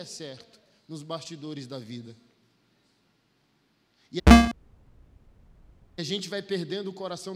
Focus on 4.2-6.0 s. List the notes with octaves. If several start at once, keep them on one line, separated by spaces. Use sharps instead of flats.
C2 A#3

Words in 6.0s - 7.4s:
a gente vai perdendo o coração